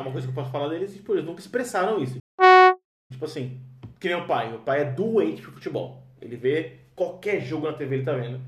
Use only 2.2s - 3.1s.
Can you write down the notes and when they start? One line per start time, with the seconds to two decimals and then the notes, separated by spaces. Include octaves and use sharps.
2.41 F#4